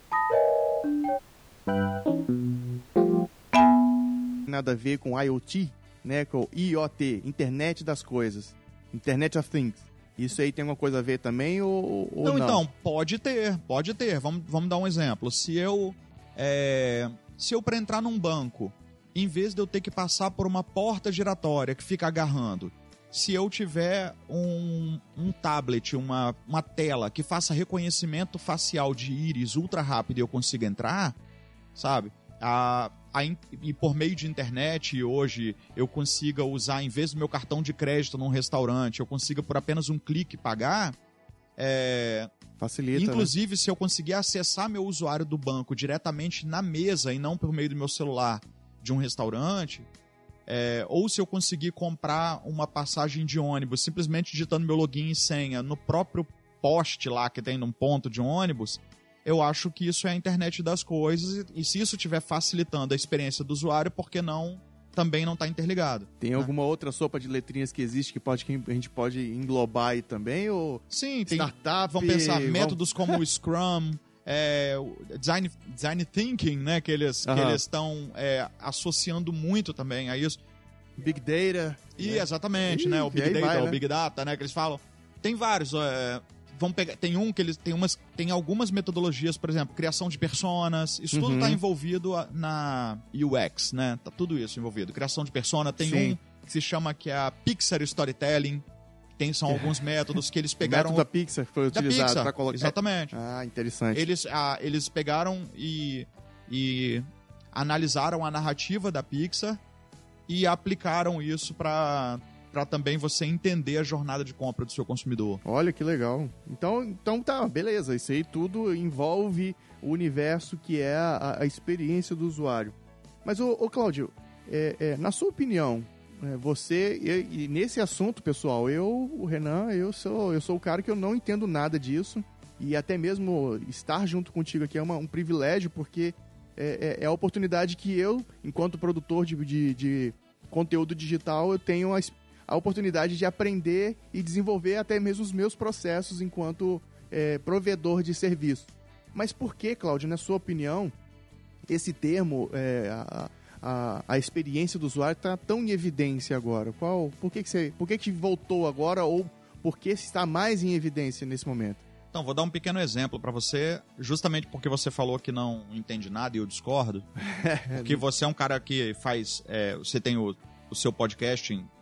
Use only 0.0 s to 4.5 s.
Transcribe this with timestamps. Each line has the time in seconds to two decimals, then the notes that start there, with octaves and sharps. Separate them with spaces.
0.12 A5 B5 D#6 A#6
0.30 A#4 B4 C#5 D#5 E5 G#5
0.84 D4
1.04 C#5 G5
1.67 G2 B4 E5 G5 F#6
2.06 E3 C#4 D#4
2.29 B2
2.96 F3 G3 A3 F4 G4
3.53 B3 E5 G#5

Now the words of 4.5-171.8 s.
nada a ver com IoT, né? Com IoT, Internet das Coisas, Internet of Things. Isso aí tem alguma coisa a ver também ou, ou não, não? Então, pode ter, pode ter. Vamos, vamos dar um exemplo. Se eu, é, se eu para entrar num banco, em vez de eu ter que passar por uma porta giratória que fica agarrando, se eu tiver um, um tablet, uma, uma tela que faça reconhecimento facial de íris ultra rápido e eu consiga entrar, sabe? A, a, e por meio de internet hoje eu consiga usar, em vez do meu cartão de crédito num restaurante, eu consiga por apenas um clique pagar. É, Facilita. Né? Inclusive, né? se eu conseguir acessar meu usuário do banco diretamente na mesa e não por meio do meu celular de um restaurante, é, ou se eu conseguir comprar uma passagem de ônibus simplesmente digitando meu login e senha no próprio poste lá que tem num ponto de ônibus, eu acho que isso é a internet das coisas e, e se isso estiver facilitando a experiência do usuário, por que não também não está interligado. Tem né? alguma outra sopa de letrinhas que existe que, pode, que a gente pode englobar aí também? Ou Sim, tem. Startup, vamos pensar métodos como o Scrum, é, design, design thinking, né? Que eles uhum. estão é, associando muito também a isso. Big Data. E né? exatamente, né? O Big Data, vai, né? o Big Data, né? Que eles falam. Tem vários. É, vamos pegar, tem um que eles tem umas tem algumas metodologias, por exemplo, criação de personas, isso tudo está uhum. envolvido na UX, né? Tá tudo isso envolvido. Criação de persona, tem Sim. um que se chama que é a Pixar Storytelling, tem, são alguns métodos que eles pegaram. O método da Pixar foi utilizado para colocar. Exatamente. Ah, interessante. Eles, ah, eles pegaram e, e analisaram a narrativa da Pixar e aplicaram isso para para também você entender a jornada de compra do seu consumidor. Olha que legal. Então, então tá, beleza. Isso aí tudo envolve o universo que é a, a experiência do usuário. Mas, ô, ô Cláudio, é, é, na sua opinião, você e, e, nesse assunto, pessoal, eu, o Renan, eu sou, eu sou o cara que eu não entendo nada disso e até mesmo estar junto contigo aqui é uma, um privilégio porque é, é, é, a oportunidade que eu, enquanto produtor de, de, de conteúdo digital, eu tenho a, a, oportunidade de aprender e desenvolver até mesmo os meus processos enquanto é, provedor de serviço. Mas por que, Cláudio, na sua opinião, esse termo, é, a, a, a experiência do usuário está tão em evidência agora? Qual, por que, que você, por que, que voltou agora ou por que está mais em evidência nesse momento? Então, vou dar um pequeno exemplo para você, justamente porque você falou que não entende nada e eu discordo. porque você é um cara que faz. É, você tem o, o seu podcast